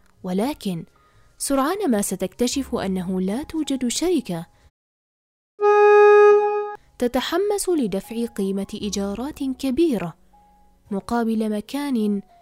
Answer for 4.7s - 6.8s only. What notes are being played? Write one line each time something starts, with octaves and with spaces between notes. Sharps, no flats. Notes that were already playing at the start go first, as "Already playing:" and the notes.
G#4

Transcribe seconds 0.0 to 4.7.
ولكن سرعان ما ستكتشف أنه لا توجد شركة